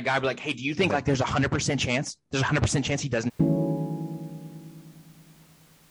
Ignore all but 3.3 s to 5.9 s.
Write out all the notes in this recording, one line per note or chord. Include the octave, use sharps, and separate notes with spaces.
D#3 E3 F#3 A3 C#4 E4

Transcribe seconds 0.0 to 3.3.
guy. Be like, hey, do you think like there's a hundred percent chance? There's a hundred percent chance he doesn't